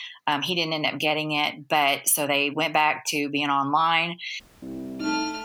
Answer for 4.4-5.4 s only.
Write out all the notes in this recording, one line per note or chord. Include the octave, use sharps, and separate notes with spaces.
C2
A3 D#4 F6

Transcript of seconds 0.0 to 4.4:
Um, he didn't end up getting it, but so they went back to being online,